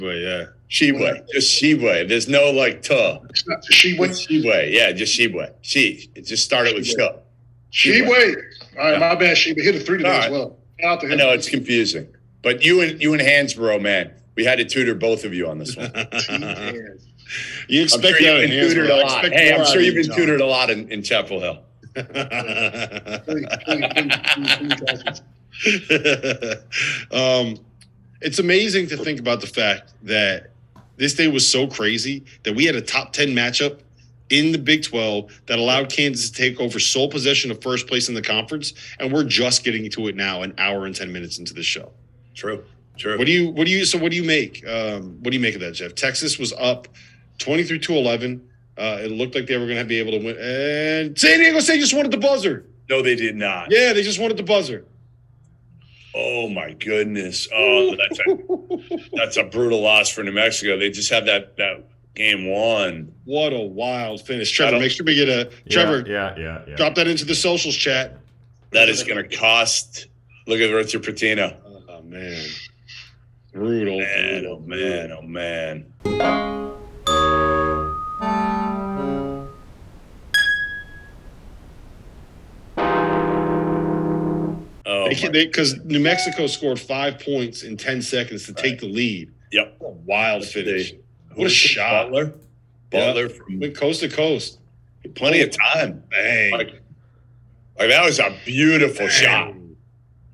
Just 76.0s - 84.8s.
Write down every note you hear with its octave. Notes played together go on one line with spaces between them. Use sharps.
G#4
G#3 C#4 F5
D#2 C#5 D#6
G3 A3
C#3
G#6
E3 G3 D#4 F4 G4 G#4